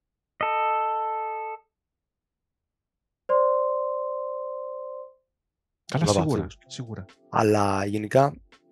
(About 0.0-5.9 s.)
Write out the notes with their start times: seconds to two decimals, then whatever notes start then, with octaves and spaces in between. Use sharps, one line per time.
0.41 A4 D#5
3.29 C5 D5 C6